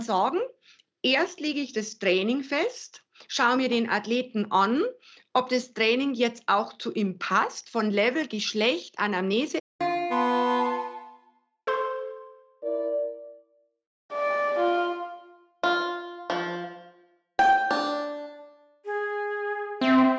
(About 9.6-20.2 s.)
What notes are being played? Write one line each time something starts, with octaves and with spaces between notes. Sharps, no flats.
F4
B3 A5 C6
A4 C5 C6
E4 A#4 D5
D5
F4
F4
F3
G5
D4
G#4
C4 E5